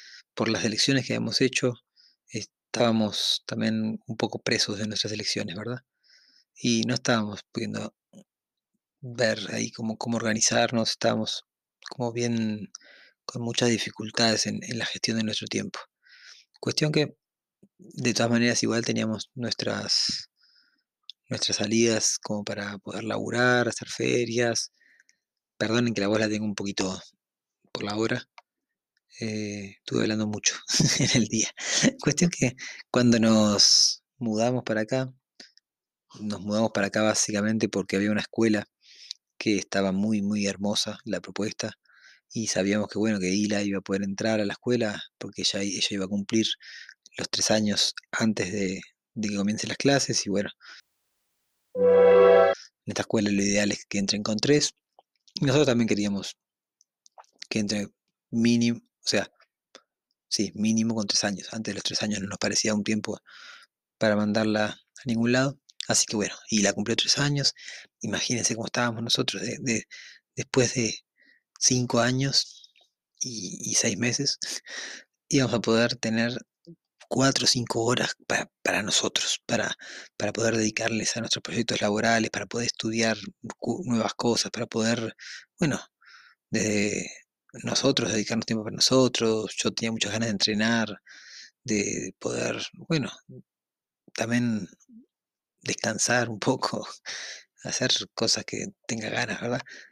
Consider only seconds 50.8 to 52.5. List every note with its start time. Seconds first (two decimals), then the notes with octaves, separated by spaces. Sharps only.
51.76 F#2 F#3 G4 B4 C#5 E5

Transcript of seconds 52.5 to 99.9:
en esta escuela lo ideal es que entren con tres. Nosotros también queríamos que entre mínimo, o sea, sí, mínimo con tres años. Antes de los tres años no nos parecía un tiempo para mandarla a ningún lado. Así que bueno, y la cumplió tres años. Imagínense cómo estábamos nosotros de, después de cinco años y, seis meses, íbamos a poder tener cuatro o cinco horas para, nosotros, para, para poder dedicarles a nuestros proyectos laborales, para poder estudiar nuevas cosas, para poder, bueno, desde nosotros dedicarnos tiempo para nosotros. Yo tenía muchas ganas de entrenar, de poder, bueno, también descansar un poco, hacer cosas que tenga ganas, ¿verdad?